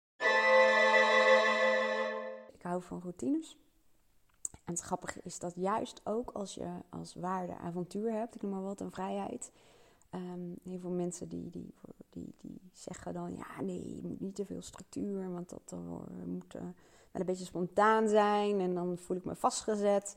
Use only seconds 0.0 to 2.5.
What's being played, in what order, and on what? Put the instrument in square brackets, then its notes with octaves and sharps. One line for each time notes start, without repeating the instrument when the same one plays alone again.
[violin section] A3 C5 D#5 A6 B6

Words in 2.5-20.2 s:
Ik hou van routines. En het grappige is dat juist ook als je als waarde avontuur hebt, ik noem maar wat, een vrijheid. Um, heel veel mensen die, die, die, die zeggen dan, ja nee, je moet niet te veel structuur, want dat uh, moet wel een beetje spontaan zijn en dan voel ik me vastgezet.